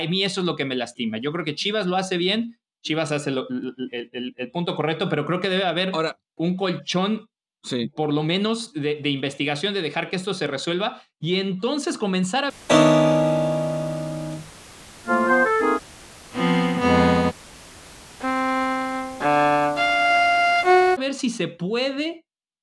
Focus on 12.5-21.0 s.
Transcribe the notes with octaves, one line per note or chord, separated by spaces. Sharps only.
D#3 B3 C#4 D4 E4
A2 F3 A3 A#3 F4
F3 B3 C5
A4
A3 A#3 C4 D#4 F4 G#4
F3 B3 C4
F2 G#3 B3
C4
D3
F5
F#4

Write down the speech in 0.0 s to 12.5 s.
mí eso es lo que me lastima. Yo creo que Chivas lo hace bien, Chivas hace el, punto correcto, pero creo que debe haber un colchón, por lo menos, de, investigación, de dejar que esto se resuelva y entonces comenzar a